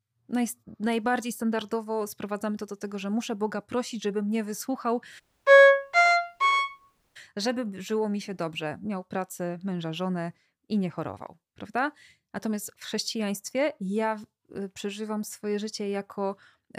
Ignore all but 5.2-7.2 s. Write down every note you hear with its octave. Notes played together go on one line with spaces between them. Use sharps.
C#5
F5
C#6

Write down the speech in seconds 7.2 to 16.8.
żeby żyło mi się dobrze. Miał pracę, męża, żonę i nie chorował, prawda? Natomiast w chrześcijaństwie ja y, przeżywam swoje życie jako